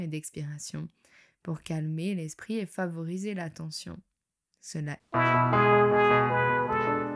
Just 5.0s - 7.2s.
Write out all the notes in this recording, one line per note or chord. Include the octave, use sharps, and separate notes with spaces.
B2 E4
B2
G#3 G#4
G#3
B2 G#4
B2
B2 B4
B2
G#3 A4
D4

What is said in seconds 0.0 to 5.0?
et d'expiration pour calmer l'esprit et favoriser l'attention. Cela